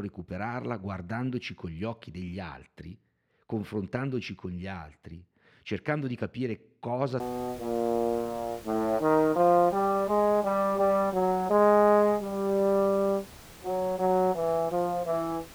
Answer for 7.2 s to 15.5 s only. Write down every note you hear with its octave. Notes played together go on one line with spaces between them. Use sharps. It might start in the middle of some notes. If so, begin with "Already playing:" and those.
Already playing: B2
A#2
A2
D#3
F3
G3
G#3
G3
G3
F#3
G#3
G3
F#3
F#3
E3
F3
E3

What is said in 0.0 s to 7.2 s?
recuperarla guardandoci con gli occhi degli altri, confrontandoci con gli altri, cercando di capire cosa